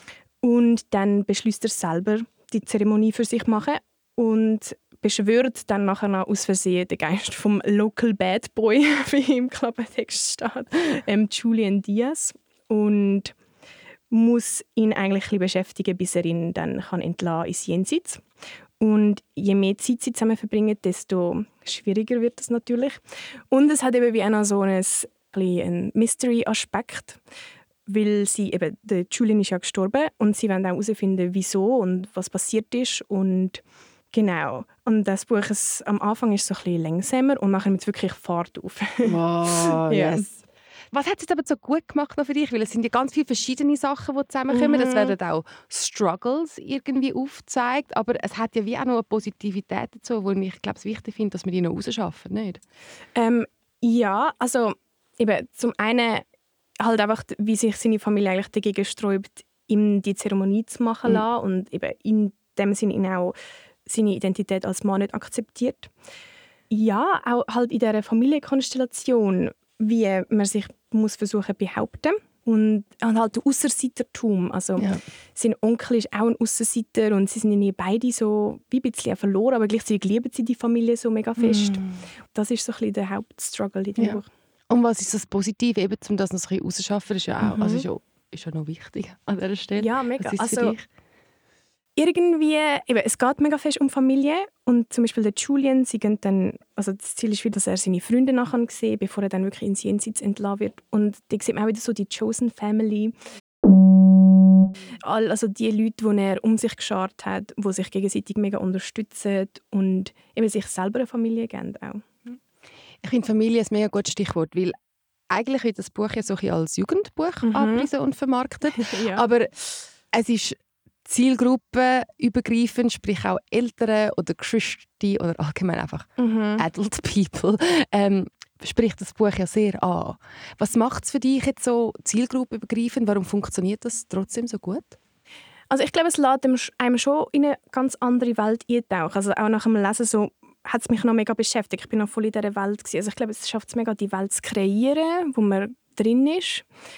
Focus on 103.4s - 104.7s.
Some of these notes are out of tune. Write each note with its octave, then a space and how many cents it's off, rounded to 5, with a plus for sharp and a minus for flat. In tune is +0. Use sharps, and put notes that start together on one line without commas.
F#3 +40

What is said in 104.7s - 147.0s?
all, also die Leute, die er um sich geschart hat, die sich gegenseitig mega unterstützen und eben sich selber eine Familie geben auch. Ich finde Familie ein mega gutes Stichwort, weil eigentlich wird das Buch ja so ein als Jugendbuch Mhm. angepriesen und vermarktet. ja. Aber es ist zielgruppenübergreifend, sprich auch Eltern oder Geschwister oder allgemein einfach mhm. Adult People, ähm, spricht das Buch ja sehr an. Was macht es für dich jetzt so zielgruppenübergreifend? Warum funktioniert das trotzdem so gut? Also ich glaube, es lässt einem sch- einem schon in eine ganz andere Welt eintauchen. Also auch nach dem Lesen so hat es mich noch mega beschäftigt. Ich bin noch voll in dieser Welt. Gewesen. Also ich glaube, es schafft es mega, die Welt zu kreieren, wo man drin ist.